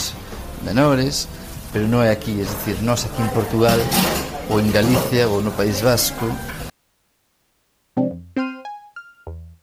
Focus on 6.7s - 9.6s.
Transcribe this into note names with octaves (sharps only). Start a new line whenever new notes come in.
C3 F3 G#3 C4 D4
F2
C4 C5 G5 C6 F6 D#7
G#5
F6
E2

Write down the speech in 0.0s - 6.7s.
menores, mas não é aqui. É decir, nós aqui em Portugal, ou em Galícia, ou no País Vasco,